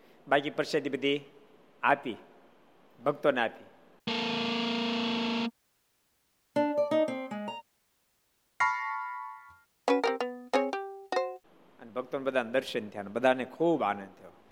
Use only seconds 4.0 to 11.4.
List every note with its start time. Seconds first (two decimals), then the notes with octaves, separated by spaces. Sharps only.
4.08 A#3 A4
6.56 D4
6.77 D5
6.91 D#4
7.08 C4
7.31 G#3
7.48 A#5
8.60 A5 B5 C#6 F6 A#6 C7
9.88 C#4 F#4 B4
10.04 C4 G4 A#4
10.20 B3
10.53 C4 G#4 C#5
10.73 G4
11.12 F#4 C5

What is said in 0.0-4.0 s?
બાકી પ્રસાદી બધી આપી. ભક્તોને આપી.